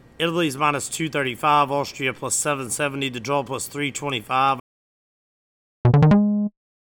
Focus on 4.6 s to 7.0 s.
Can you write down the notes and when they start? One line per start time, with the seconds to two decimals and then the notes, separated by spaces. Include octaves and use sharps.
5.85 B2
5.94 D3
6.02 D#3
6.11 G#3